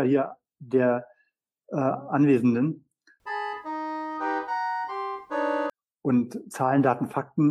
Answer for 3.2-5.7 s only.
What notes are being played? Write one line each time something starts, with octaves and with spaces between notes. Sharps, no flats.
G#4 A5 B5
D#4 D#5
D#4 G4 B4 G5
F#5 A#5
G4 C6
D4 D#4 B4 C#5